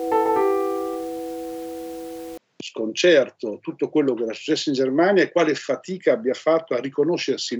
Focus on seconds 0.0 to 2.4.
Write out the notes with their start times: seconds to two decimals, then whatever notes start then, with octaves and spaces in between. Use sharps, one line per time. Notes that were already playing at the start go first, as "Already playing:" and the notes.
Already playing: E4 B4 F#5
0.12 A4
0.26 A4
0.36 G4